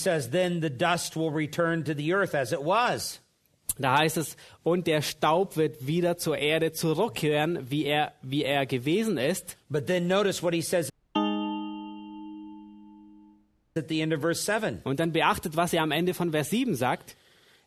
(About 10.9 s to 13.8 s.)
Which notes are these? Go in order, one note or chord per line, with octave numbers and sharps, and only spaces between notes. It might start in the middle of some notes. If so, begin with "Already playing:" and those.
G#3 D#4 A5 F7 G7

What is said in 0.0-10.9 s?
says, Then the dust will return to the earth as it was. Da heißt es, und der Staub wird wieder zur Erde zurückkehren, wie er, wie er gewesen ist. But then notice what he says